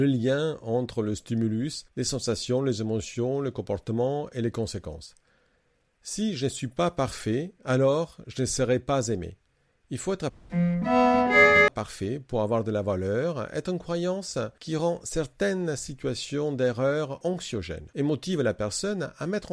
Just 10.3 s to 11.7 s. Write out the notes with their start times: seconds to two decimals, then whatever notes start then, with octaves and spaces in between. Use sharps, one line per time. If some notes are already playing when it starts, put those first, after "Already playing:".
10.51 F3
10.85 B3 E5
11.29 G#4 D5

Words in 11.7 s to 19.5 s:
parfait pour avoir de la valeur est une croyance qui rend certaines situations d'erreur anxiogènes et motive la personne à mettre